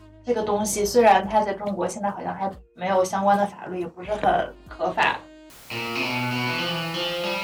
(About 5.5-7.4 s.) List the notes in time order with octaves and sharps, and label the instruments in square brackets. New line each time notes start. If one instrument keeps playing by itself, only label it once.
[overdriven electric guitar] A#2
C3
B2
B2
E3
F3
E3
F3
G3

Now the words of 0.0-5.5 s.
这个东西虽然它在中国现在好像还没有相关的法律，也不是很合法，